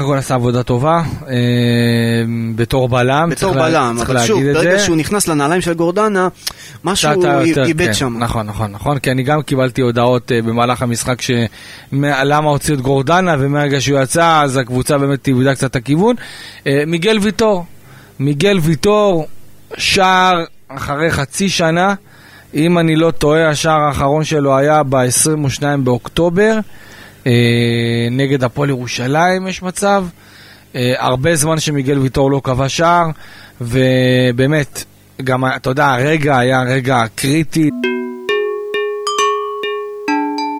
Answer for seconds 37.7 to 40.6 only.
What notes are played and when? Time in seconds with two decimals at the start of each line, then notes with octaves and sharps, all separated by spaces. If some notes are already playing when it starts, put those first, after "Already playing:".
Already playing: B3
37.84 F#4
38.29 G#4
38.74 G#4
39.07 D6
39.18 G#4 C#6
39.63 G#4
40.08 D4 A5
40.38 A5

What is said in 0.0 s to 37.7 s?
הכל עשה עבודה טובה, uh, בתור בלם. בתור צריך לה- בלם, צריך אבל שוב, ברגע זה. שהוא נכנס לנעליים של גורדנה, משהו איבד כן, שם. נכון, נכון, נכון, כי אני גם קיבלתי הודעות uh, במהלך המשחק שלמה הוציאו את גורדנה, ומהרגע שהוא יצא, אז הקבוצה באמת איבדה קצת את הכיוון. Uh, מיגל ויטור, מיגל ויטור, שער אחרי חצי שנה, אם אני לא טועה, השער האחרון שלו היה ב-22 באוקטובר, uh, נגד הפועל ירושלים יש מצב. Uh, הרבה זמן שמיגל ויטור לא כבש שער, ובאמת, גם, אתה יודע, הרגע היה רגע קריטי,